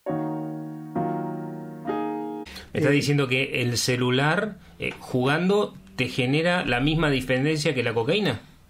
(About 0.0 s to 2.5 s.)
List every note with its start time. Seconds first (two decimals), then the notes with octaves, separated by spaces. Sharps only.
0.06 D#3 A#3 D#4 F#4 C#5
0.95 D#3 F#3 A#3 F4
1.85 A#3 D#4 G#4